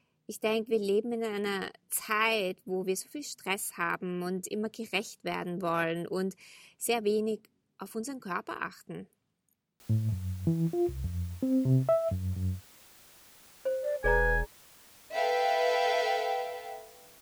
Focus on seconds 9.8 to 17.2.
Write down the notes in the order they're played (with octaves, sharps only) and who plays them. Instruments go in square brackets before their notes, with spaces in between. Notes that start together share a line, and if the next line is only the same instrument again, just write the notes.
[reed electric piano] A2
F#2
E3
F4
C2
F2
C4
C3
E5
F#2
F#2
[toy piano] C5
[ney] D5
[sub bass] E1 [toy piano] G#4 D5 A#5 [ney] B4 [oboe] G#5
[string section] A4 B4 E5 F5 G5